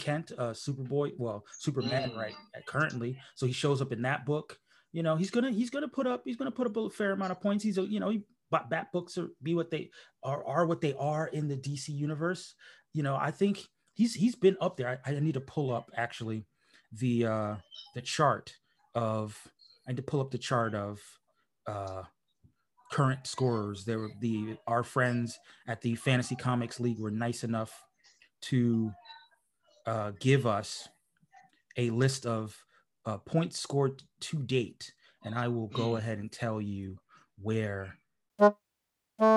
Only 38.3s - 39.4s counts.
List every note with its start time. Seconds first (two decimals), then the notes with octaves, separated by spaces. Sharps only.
38.41 G#3
39.21 A3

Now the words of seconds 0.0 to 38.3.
Kent, uh, Superboy, well, Superman, mm. right? Currently, so he shows up in that book. You know, he's gonna he's gonna put up he's gonna put up a fair amount of points. He's a you know he bat books are be what they are are what they are in the DC universe you know, I think he's he's been up there. I, I need to pull up actually the uh the chart of I need to pull up the chart of uh current scorers. There were the our friends at the Fantasy Comics League were nice enough to uh, give us a list of uh, points scored to date, and I will go mm. ahead and tell you where